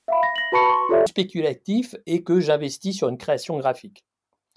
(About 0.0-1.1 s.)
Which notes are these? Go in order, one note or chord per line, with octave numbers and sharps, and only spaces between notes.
E5 F5 B5
A#6
A#6 F#7
F#4 B4 A5 B5 C#6 C#7
C6 C#6
F4 G4 A4 C#5 D5 E5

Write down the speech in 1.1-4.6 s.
spéculatif et que j'investis sur une création graphique.